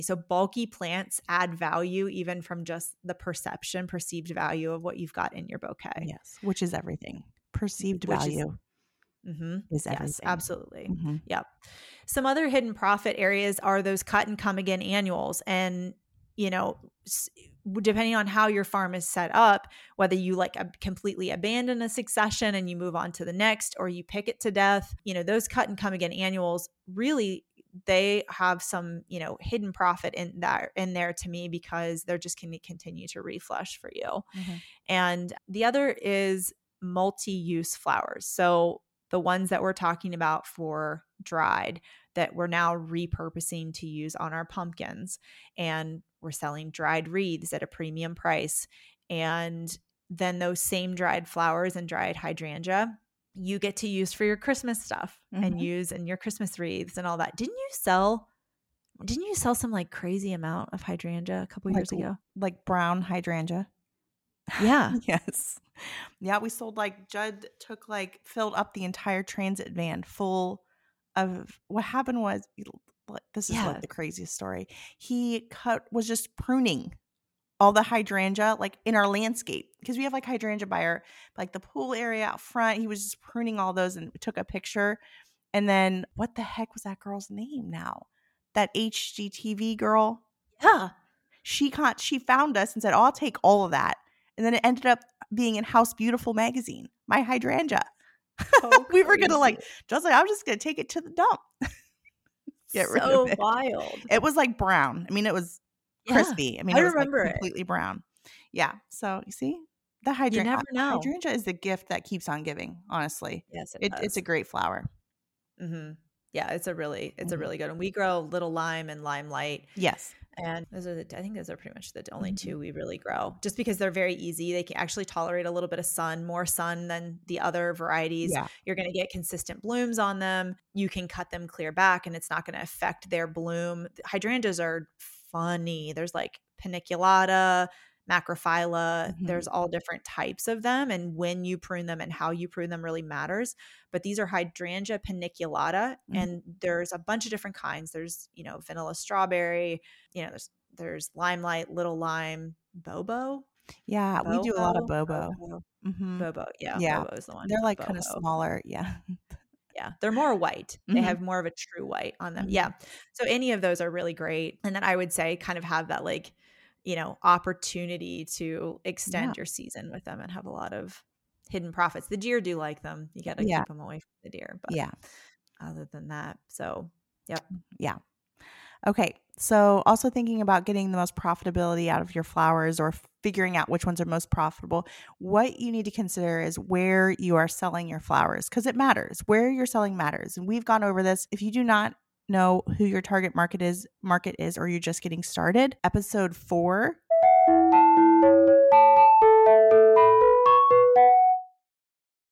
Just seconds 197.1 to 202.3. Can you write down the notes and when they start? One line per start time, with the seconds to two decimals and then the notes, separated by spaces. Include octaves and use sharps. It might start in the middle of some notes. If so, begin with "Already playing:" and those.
Already playing: E5
197.23 F#5
197.48 E4
197.72 A5
197.97 E4
198.22 C#5
198.47 C#5
198.72 A5
198.96 A5
199.22 A4
199.46 E5
199.71 A4
199.96 B5
200.21 B4
200.46 C#6
200.71 B4
200.96 F#5